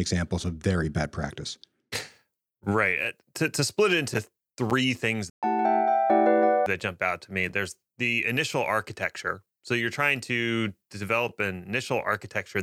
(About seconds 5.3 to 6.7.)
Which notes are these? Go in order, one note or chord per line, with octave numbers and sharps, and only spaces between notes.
A3 E4 G4 F#5 A5
F#5
E5 G5
E5 G5
A3 E4 G4 D5 F#5
B4 D5
D5 F#5